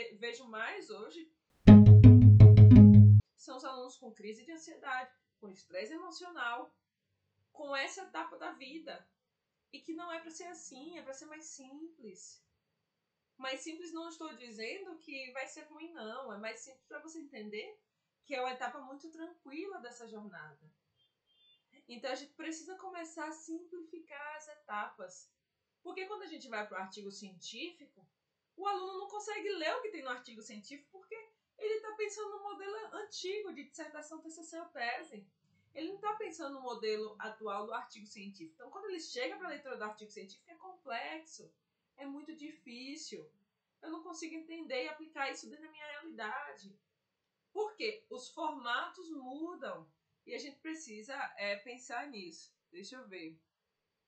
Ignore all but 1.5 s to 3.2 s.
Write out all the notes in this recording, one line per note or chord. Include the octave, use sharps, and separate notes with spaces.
G#2 G#3
G#2
G#2 B3
G#2
G#2
G#2
B3
G#2 G#3
G#2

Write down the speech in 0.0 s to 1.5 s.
vejo mais hoje